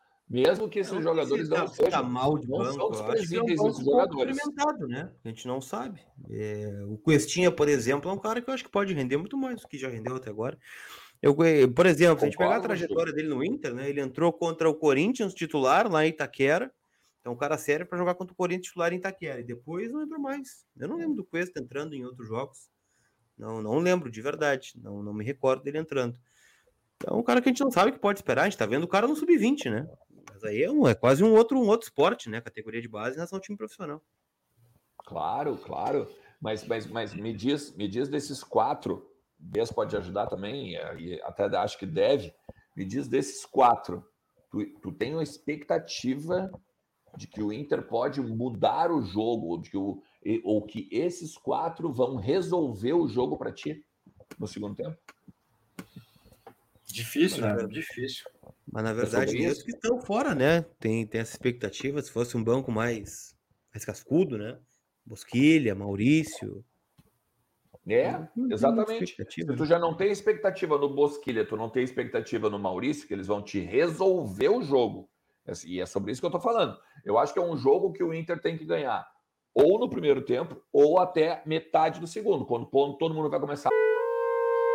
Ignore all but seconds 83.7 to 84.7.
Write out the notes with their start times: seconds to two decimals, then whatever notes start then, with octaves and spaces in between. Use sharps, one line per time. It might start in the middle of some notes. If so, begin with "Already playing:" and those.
Already playing: A4 B4
83.95 A#4 C5